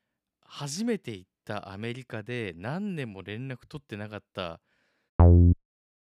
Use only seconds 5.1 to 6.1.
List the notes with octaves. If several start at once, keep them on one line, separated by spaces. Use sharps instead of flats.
F2